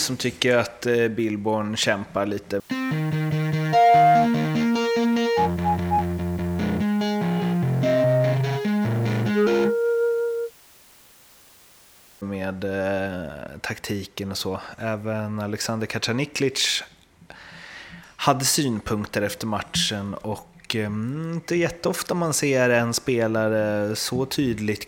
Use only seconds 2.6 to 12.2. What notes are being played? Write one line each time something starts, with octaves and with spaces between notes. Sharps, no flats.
C4
D#3
D#3
D#3
D#3
A#4 F5
D#3
A#3
D#3
A#3
A#4
A#3
A#4
F2 G#5
F2
G#5
F2
G#5
F2
F2
F2
G#3
G#3
G#4
F3
F3
C3
C4 D#5
C3
G#4
G#4
G#3
A#2
G#3
G#3
G#4
F4 A#4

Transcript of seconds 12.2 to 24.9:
med eh, taktiken och så. Även Alexander Kacaniklic hade synpunkter efter matchen och eh, inte jätteofta man ser en spelare så tydligt